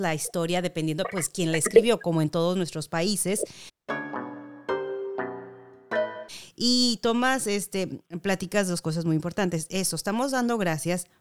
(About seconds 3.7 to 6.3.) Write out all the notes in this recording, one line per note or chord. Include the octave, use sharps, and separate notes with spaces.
D2 C#3 D4 C#5
G#2 B2
D3 G4 A#4 C5
F#2 B2
A2 A3 B4 D#5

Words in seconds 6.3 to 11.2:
Y Tomás, este, platicas dos cosas muy importantes. Eso, estamos dando gracias.